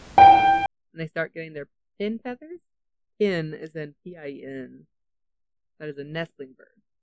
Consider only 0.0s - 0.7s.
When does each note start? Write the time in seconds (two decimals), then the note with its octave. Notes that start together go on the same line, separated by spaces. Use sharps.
0.18 G5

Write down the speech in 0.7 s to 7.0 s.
and they start getting their pin feathers, pin is in P-I-N. That is a nestling bird.